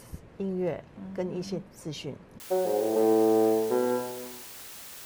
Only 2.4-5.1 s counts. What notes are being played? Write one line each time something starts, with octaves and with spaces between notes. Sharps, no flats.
F#3
G#2
A2
A2
B2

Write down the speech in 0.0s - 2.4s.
音乐跟一些资讯，